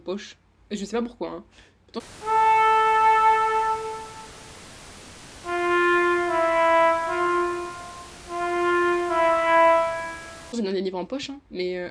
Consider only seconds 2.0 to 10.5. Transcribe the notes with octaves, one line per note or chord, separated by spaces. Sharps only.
A4
F4
E4
F4
F4
E4